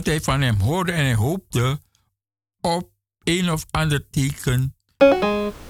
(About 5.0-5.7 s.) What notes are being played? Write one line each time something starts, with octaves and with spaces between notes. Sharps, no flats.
C#4
F#4
G#3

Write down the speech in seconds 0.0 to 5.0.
hij van hem hoorde en hij hoopte op een of ander teken